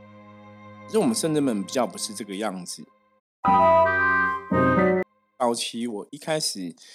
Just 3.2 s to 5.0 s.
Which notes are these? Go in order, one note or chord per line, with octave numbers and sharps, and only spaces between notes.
F#2 G5 B5 D#6
E5
G4
C6
F#2 C3 D#4 C5
F#3 D5 B6